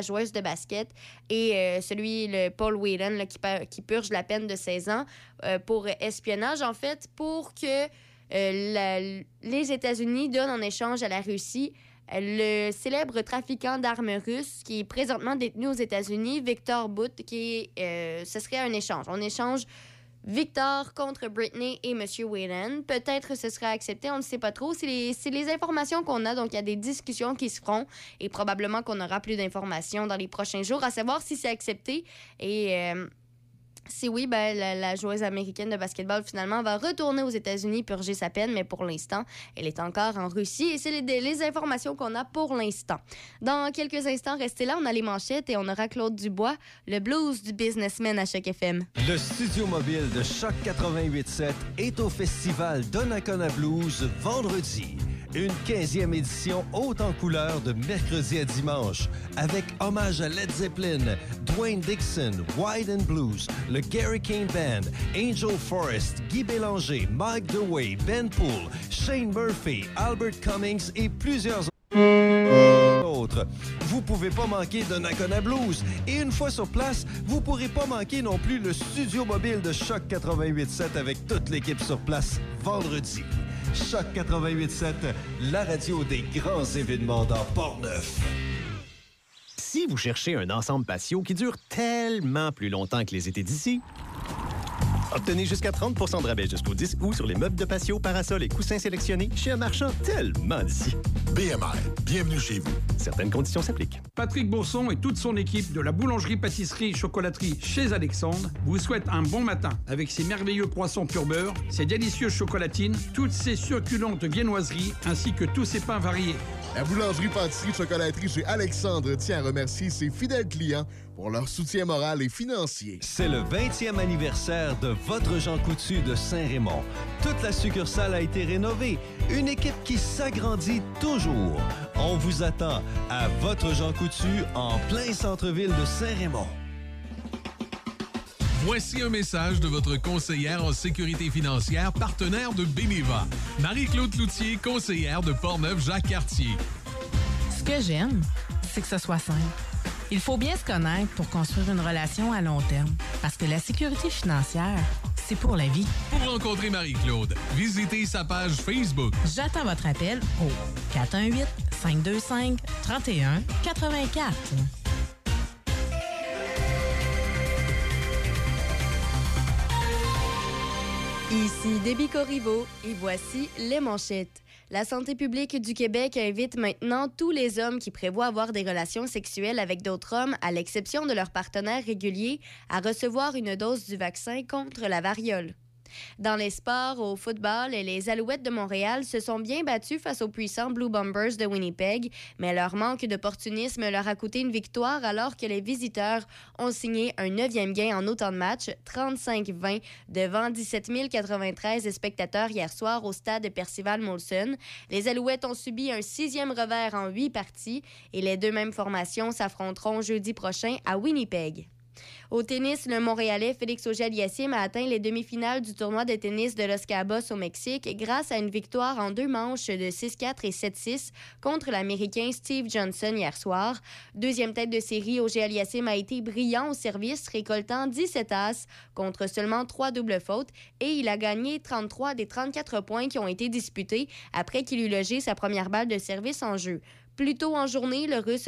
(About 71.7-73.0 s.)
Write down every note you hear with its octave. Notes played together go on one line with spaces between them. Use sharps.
G#3
C3 C5